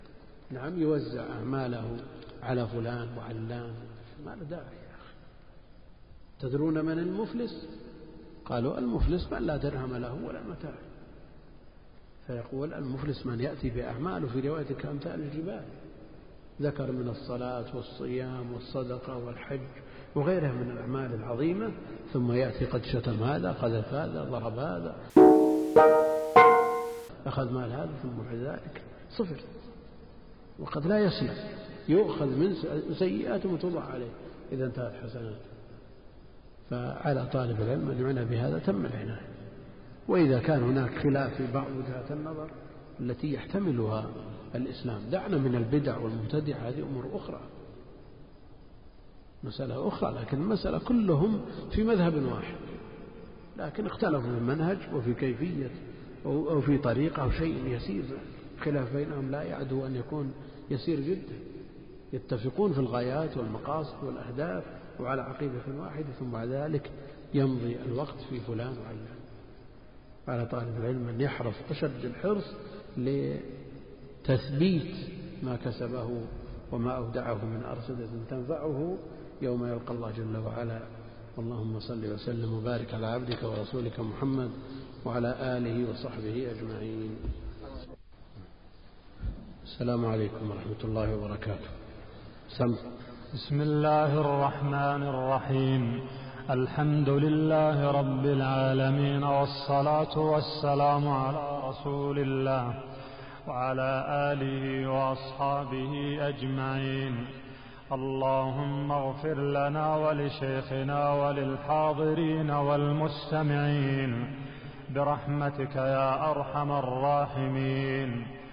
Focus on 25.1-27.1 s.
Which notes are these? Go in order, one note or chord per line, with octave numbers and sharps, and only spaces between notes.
D#4 F#4 A4
A#4 D#5 G5
A#4 F#5 C6